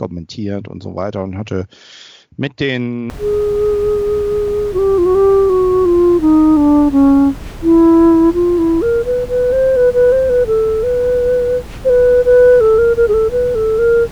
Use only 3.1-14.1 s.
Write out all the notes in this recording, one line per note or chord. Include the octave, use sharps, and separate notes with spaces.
G#4
F#4
G4
F4
F#4
G4
F#4
F4
D#4
D4
C#4
E4
F4
E4
A#4
B4
B4
C5
B4
B4
C5
B4
A4
B4
C5
B4
B4
A4
A#4
A#4
G#4
A4
B4
A4
A#4